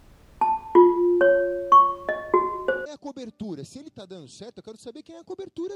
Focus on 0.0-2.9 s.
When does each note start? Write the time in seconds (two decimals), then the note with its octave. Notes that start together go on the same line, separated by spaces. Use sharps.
0.41 A5
0.75 F4
1.21 C#5
1.72 C#6
2.09 D#5
2.34 F#4
2.68 C5